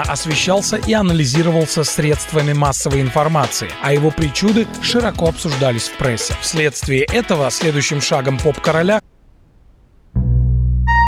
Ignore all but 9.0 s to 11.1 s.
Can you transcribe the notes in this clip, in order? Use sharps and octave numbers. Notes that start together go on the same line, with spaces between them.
B1
A#5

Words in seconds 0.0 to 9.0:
освещался и анализировался средствами массовой информации, а его причуды широко обсуждались в прессе. Вследствие этого следующим шагом поп-короля